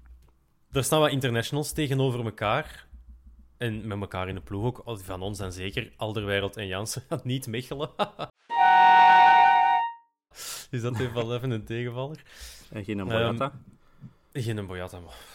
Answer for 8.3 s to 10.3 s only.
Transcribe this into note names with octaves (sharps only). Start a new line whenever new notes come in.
F#5 G5 A#5